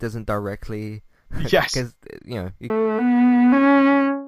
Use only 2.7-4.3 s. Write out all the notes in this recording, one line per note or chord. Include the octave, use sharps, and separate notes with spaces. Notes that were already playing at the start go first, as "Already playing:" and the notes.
Already playing: A3
B3
C#4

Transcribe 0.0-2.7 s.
doesn't directly. Yes. Because you know you